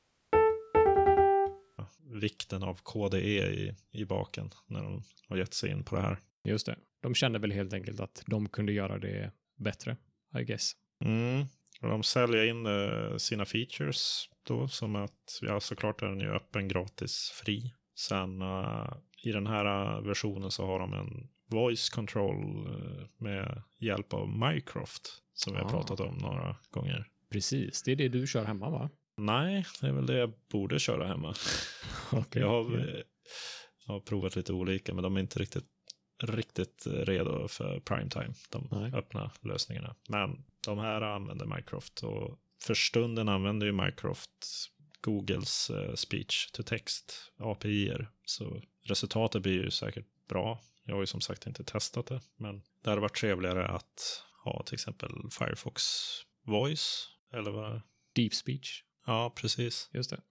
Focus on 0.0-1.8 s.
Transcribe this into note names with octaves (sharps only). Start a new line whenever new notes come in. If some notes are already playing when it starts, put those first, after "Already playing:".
A4
A4
G4
G4
G4
G4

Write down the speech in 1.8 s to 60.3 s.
uh, vikten av KDE i, i baken när de har gett sig in på det här. Just det. De kände väl helt enkelt att de kunde göra det bättre, I guess. Mm. Och de säljer in uh, sina features då som att, ja såklart är den ju öppen, gratis, fri. Sen uh, i den här versionen så har de en voice control med hjälp av Mycroft. Som vi har ah. pratat om några gånger. Precis, det är det du kör hemma va? Nej, det är väl det jag borde köra hemma. okay, jag, har, jag har provat lite olika, men de är inte riktigt, riktigt redo för primetime, de Nej. öppna lösningarna. Men de här använder Mycroft och för stunden använder ju Mycroft Googles speech to text API. Så resultatet blir ju säkert bra. Jag har ju som sagt inte testat det, men det hade varit trevligare att ha till exempel Firefox Voice, eller vad? Deep Speech. Ja, precis. Just det.